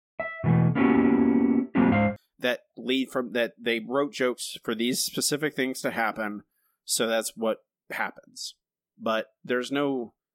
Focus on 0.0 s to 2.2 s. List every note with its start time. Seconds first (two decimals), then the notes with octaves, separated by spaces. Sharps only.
0.20 E5
0.44 B2 E3 A3
0.75 A#3 B3 C#4 E4 F#4 G4
1.75 F#3 A#3 C4 D4 F4 G4
1.91 G#2 C5 F5